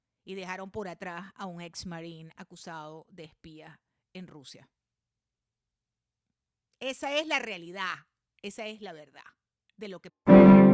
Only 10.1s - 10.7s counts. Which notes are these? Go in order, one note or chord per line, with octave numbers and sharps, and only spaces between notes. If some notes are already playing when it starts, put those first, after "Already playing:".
D3 F3 G3 C4